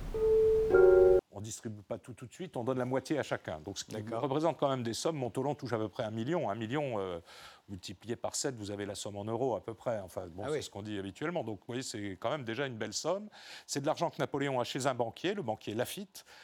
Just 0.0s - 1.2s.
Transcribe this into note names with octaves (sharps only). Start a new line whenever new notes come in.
A4
F#4 G4 A#4 C#5 F6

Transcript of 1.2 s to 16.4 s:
ne distribue pas tout tout de suite, on donne la moitié à chacun. Donc ce qui représente quand même des sommes. Montaulan touche à peu près un million. Un million euh, multiplié par 7, vous avez la somme en euros à peu près. Enfin, bon, ah c'est ce qu'on dit habituellement. Donc vous voyez, c'est quand même déjà une belle somme. C'est de l'argent que Napoléon a chez un banquier, le banquier Lafitte,